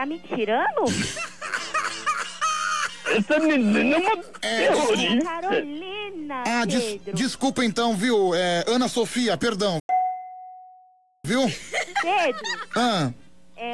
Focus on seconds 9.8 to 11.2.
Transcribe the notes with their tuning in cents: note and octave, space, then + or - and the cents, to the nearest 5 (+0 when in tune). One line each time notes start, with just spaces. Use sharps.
F#5 +0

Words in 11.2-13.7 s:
viu? Pedro, Ah, é